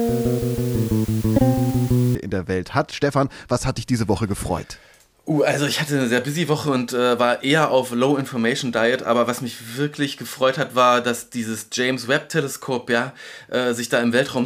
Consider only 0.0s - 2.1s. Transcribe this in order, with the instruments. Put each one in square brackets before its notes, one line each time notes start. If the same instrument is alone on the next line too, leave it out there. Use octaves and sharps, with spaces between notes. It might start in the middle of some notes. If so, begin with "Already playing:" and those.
Already playing: [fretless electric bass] A#3
B2
B2
B2
B2
A2
A2
A2
A2
C#4
B2 C4
B2
B2
B2